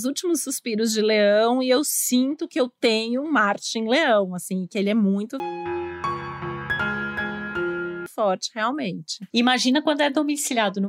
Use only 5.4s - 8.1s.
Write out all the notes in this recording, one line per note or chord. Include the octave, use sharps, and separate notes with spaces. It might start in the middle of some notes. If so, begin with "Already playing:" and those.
Already playing: F3 G#5
F2
C#2 C#6
C#2
G#6
G#3 F6
G#3 G#6
F3 F6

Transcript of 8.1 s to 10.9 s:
forte realmente. Imagina quando é domiciliado. No